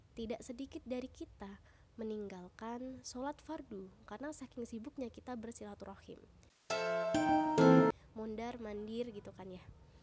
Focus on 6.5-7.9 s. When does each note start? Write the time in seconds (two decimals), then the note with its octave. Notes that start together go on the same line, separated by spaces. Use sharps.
6.70 F3 A4 E5
7.14 D#4 G5
7.29 D#4
7.58 E3 A#3 C4 A4 C5